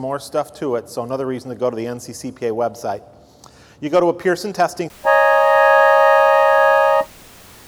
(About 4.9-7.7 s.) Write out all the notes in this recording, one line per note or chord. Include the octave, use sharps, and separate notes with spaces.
C#5 D#5 G#5 A#5